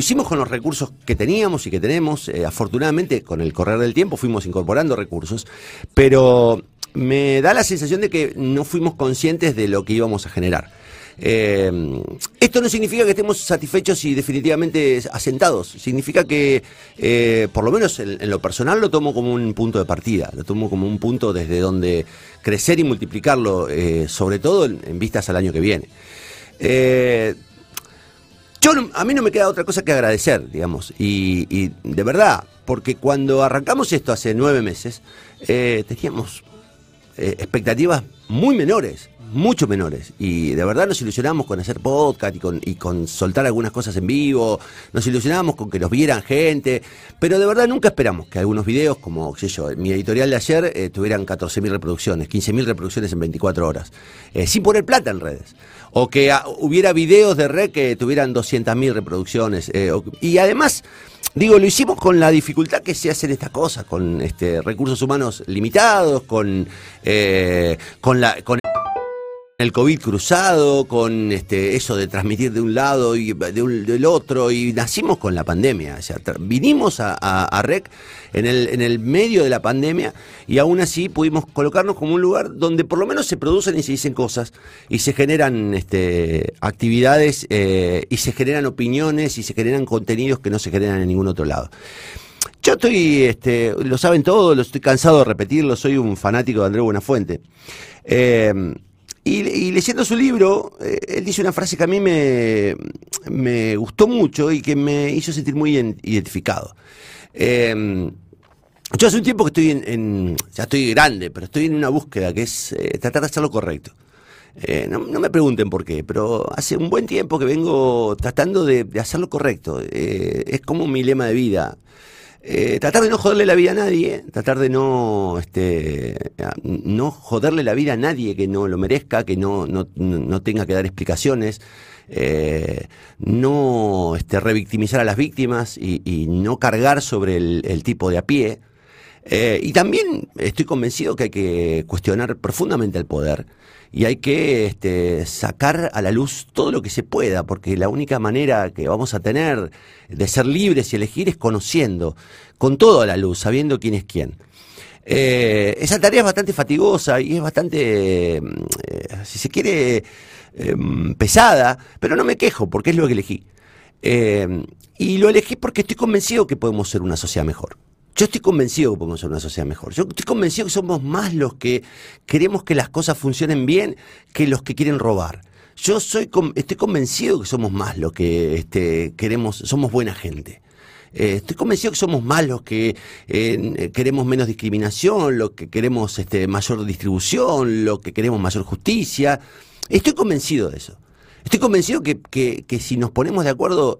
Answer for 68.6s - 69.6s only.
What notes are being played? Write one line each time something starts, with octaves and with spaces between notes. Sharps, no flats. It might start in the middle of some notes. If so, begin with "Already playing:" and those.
E5
D6
G5
B4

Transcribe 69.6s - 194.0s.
el COVID cruzado, con este, eso de transmitir de un lado y de un- del otro, y nacimos con la pandemia. O sea, vinimos a REC en el, en el medio de la pandemia y aún así pudimos colocarnos como un lugar donde por lo menos se producen y se dicen cosas y se generan este, actividades eh, y se generan opiniones y se generan contenidos que no se generan en ningún otro lado. Yo estoy, este, lo saben todos, lo estoy cansado de repetirlo, soy un fanático de Andrés Buenafuente. Eh, y, leyendo su libro, eh, él dice una frase que a mí me, me gustó mucho y que me hizo sentir muy ident- identificado. Eh, yo hace un tiempo que estoy en, ya estoy grande, pero estoy en una búsqueda que es eh, tratar de hacer lo correcto. Eh, no, me pregunten por qué, pero hace un buen tiempo que vengo tratando de, de hacer lo correcto. Es como mi lema de vida. Eh, tratar de no joderle la vida a nadie, tratar de no, este, no joderle la vida a nadie que no lo merezca, que no, no, no- tenga que dar explicaciones, eh, no este, revictimizar a las víctimas y, y no cargar sobre el, el tipo de a pie. Eh, y también estoy convencido que hay que cuestionar profundamente el poder y hay que este, sacar a la luz todo lo que se pueda, porque la única manera que vamos a tener de ser libres y elegir es conociendo, con todo a la luz, sabiendo quién es quién. Eh, esa tarea es bastante fatigosa y es bastante, mm, eh, si se quiere, eh, pesada, pero no me quejo porque es lo que elegí. Y lo elegí porque estoy convencido que podemos ser una sociedad mejor. Yo estoy convencido que podemos ser una sociedad mejor. Yo estoy convencido que somos más los que queremos que las cosas funcionen bien que los que quieren robar. Yo soy, estoy convencido que somos más los que este, queremos, somos buena gente. Eh, estoy convencido que somos más los que queremos menos discriminación, los que queremos este, mayor distribución, los que queremos mayor justicia. Estoy convencido de eso. Estoy convencido que, que- que si nos ponemos de acuerdo